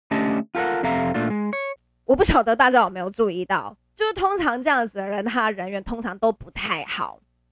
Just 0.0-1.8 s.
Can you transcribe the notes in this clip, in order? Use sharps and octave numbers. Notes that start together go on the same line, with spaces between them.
D3 A3 C#4 G4 D#5 A5
F4 G4 A4 A#4 F#5
F2 C3 A4 E5 F5 A#5
A#2 A3 D4 F4
G#3
C#5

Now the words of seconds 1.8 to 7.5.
我不晓得大家有没有注意到。就是通常这样子的人，他人缘通常都不太好。